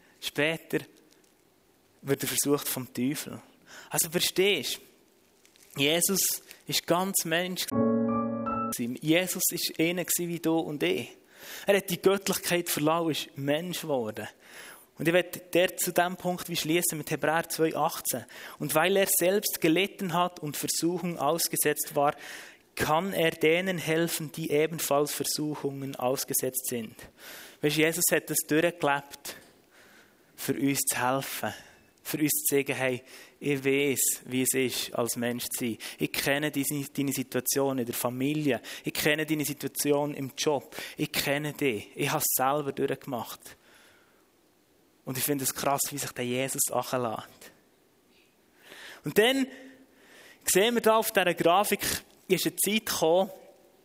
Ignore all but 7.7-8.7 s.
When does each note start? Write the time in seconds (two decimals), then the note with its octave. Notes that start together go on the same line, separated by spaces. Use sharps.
7.71 A#2 A3 C#4 C#6
8.08 D6
8.46 E6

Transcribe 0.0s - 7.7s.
später wird er versucht vom Teufel. Also verstehst du, Jesus war ganz Mensch.